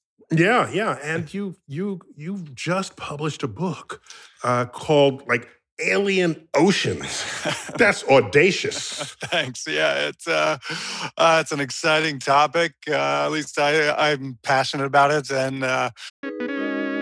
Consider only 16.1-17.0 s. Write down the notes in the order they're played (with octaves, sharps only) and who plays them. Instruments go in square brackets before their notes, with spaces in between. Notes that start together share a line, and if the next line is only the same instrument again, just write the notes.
[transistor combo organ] C#4 [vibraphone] D#4 G#4 B4
[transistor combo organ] B3
C#4
[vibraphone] G#3 D#4 F#4 A#4 D#5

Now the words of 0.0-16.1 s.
Yeah, yeah. And you—you—you've just published a book uh, called like alien oceans. That's audacious. Thanks. Yeah, it's uh, uh, it's an exciting topic. Uh, at least I, I'm passionate about it, and uh,